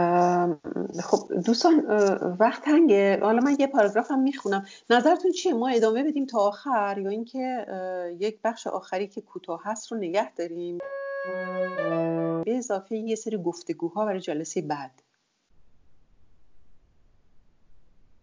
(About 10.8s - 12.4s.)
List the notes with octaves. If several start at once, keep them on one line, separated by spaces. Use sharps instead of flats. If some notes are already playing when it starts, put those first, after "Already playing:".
Already playing: C#5
F#3
E3 D5
E5
D5